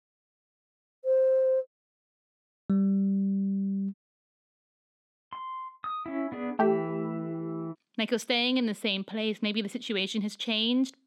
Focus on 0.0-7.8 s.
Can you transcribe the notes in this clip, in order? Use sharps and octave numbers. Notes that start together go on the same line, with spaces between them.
C5
G3
C6
D#6
C#4 E4
B3 D4 G#4
E3 A3 E4 G4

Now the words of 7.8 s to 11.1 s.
Like you're staying in the same place. Maybe the situation has changed.